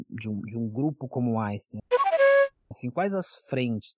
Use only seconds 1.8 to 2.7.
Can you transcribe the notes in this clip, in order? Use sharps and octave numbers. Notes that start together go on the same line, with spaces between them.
B4
C#6
G5
E5
C#5